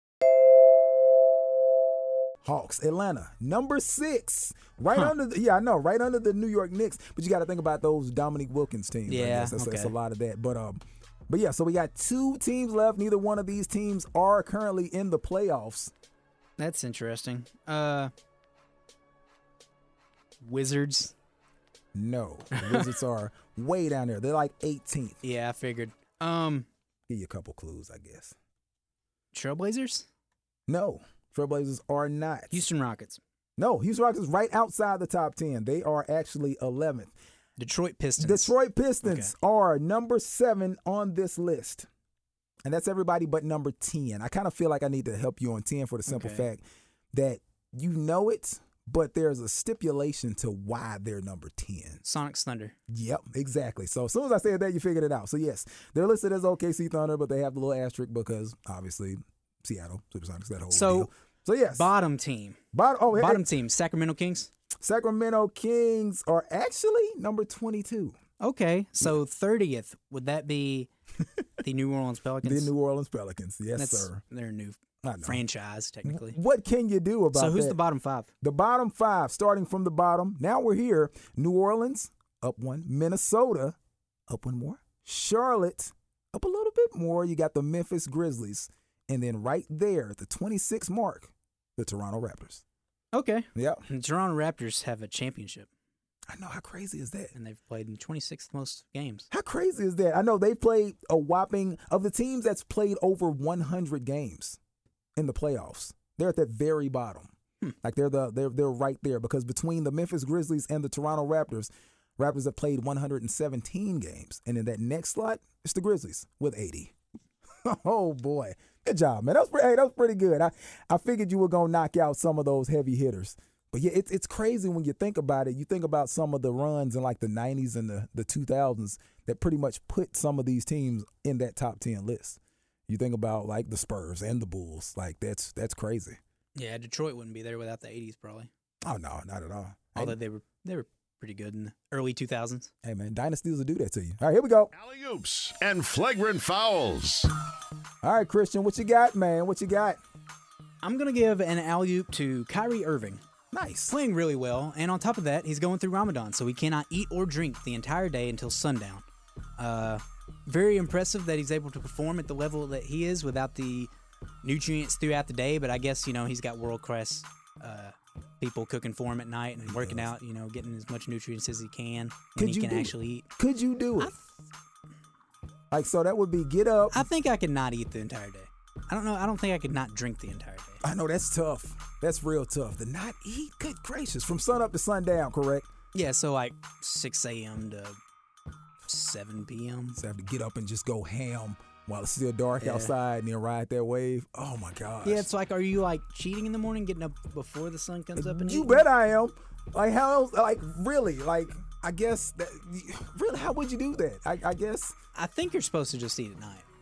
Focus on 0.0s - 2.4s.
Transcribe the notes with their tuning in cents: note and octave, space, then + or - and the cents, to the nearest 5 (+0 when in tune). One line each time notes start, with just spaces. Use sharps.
C5 +0 E5 +0